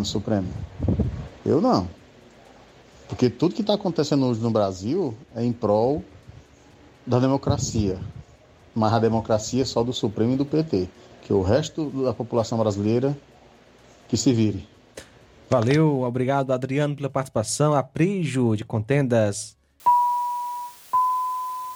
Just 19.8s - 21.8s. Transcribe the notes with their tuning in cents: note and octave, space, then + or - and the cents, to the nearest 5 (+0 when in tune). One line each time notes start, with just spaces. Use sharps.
B5 -25
B5 +35